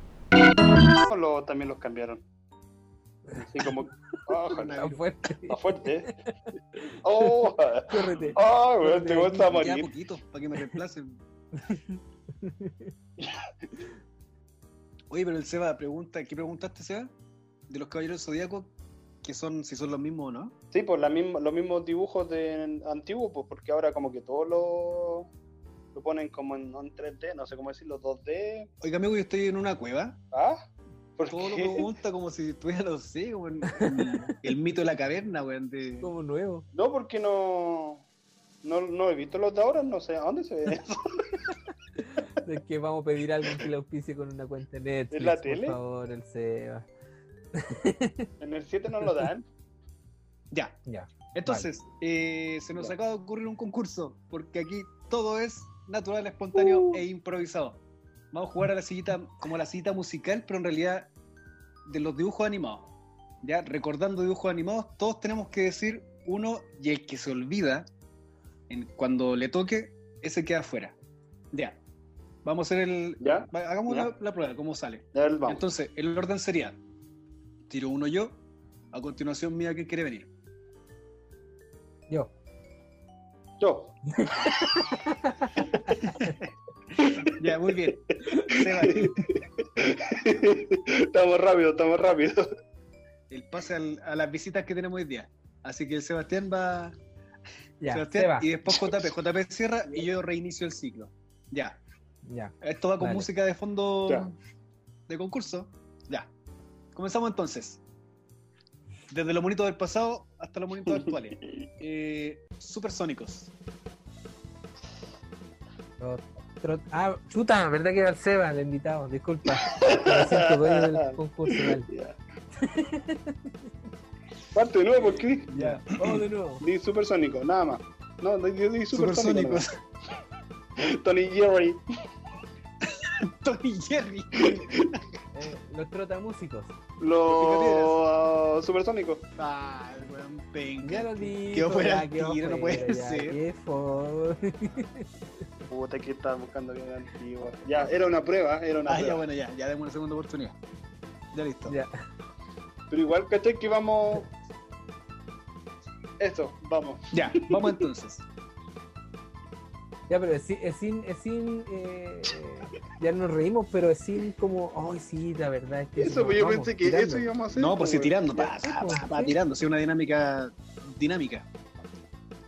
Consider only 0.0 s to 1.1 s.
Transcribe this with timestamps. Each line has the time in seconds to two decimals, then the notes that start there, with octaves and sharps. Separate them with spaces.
0.32 F#2 D#3 B4 F5 F#5 F6
0.58 E2 G#3 E4 E5 F6
0.76 D#2 A2 E4 G6
0.96 G4 B4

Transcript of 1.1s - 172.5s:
o lo- también los cambiaron. Así como. Tan fuerte. Está fuerte. ¿eh? Oh, Córrete. oh, weón, te gusta Ya morir. poquito, para que me reemplacen. Oye, pero el Seba pregunta, ¿qué preguntaste, Seba? De los caballeros zodíacos, que son, si son los mismos o no. Sí, pues la misma, los mismos dibujos de antiguos, pues porque ahora como que todos lo, lo ponen como en, en 3D, no sé cómo decirlo, 2D. Oiga, amigo, yo estoy en una cueva. ¿Ah? ¿Por Todo lo pregunta como si estuviera, no sé, como en, en el mito de la caverna, weón. De... Como nuevo. No, porque no, no, no he visto los de ahora, no sé, ¿a dónde se ve eso? Es que vamos a pedir a alguien que le auspicie con una cuenta Netflix. ¿En la tele? Por favor, el Seba. En el 7 no lo dan. Ya, Ya. entonces, eh, se nos Ya. acaba de ocurrir un concurso, porque aquí todo es natural, espontáneo Uh. e improvisado. Vamos a jugar a la sillita, como la sillita musical, pero en realidad de los dibujos animados. Ya, recordando dibujos animados, todos tenemos que decir uno y el que se olvida, en- cuando le toque, ese queda afuera. Ya, vamos a hacer el... ¿Ya? va- Hagamos Ya. La, la prueba, cómo sale. A ver. Entonces, el orden sería, tiro uno yo, a continuación mía, ¿quién quiere venir? Yo. Yo. Ya, muy bien. Estamos rápido, estamos rápido. el pase al- a las visitas que tenemos hoy día. Así que el Sebastián va. Ya, Sebastián, Seba. y después JP. JP cierra y yo reinicio el ciclo. Ya. Ya. Esto va con Dale. música de fondo Ya. de concurso. Ya. Comenzamos entonces. Desde los monitos del pasado hasta los monitos actuales. Eh, supersónicos. Trot- Ah, chuta, ¿verdad que era el Seba, el invitado? Disculpa. Del concurso. Dale. Ya. Parte de nuevo, ¿por qué? Ya, vamos de nuevo. Di supersónico, nada más. No, di, di- supersónico. Tony Jerry. Tony Jerry. Eh, los trotamúsicos. Los uh, supersónicos. Ah, el weón penca. Ya lo. Quedó fuera ya, el quedó tiro, no fuera, puede ya, ser. qué fo- Puta que estaba buscando bien antiguo. Ya, era una prueba, era una Ah, ya bueno, ya, ya demos una segunda oportunidad. Ya listo. Ya. Pero igual, caché que vamos. Eso, vamos. Ya, vamos entonces. Ya, pero es sin, es sin, es sin, eh, ya nos reímos, pero es sin como, ay, sí, la verdad es que Eso, pues yo vamos pensé que tirando. eso íbamos a hacer. No, pues tirando, sí, pa, pues, pa, pa, sí. tirando, sí, una dinámica dinámica.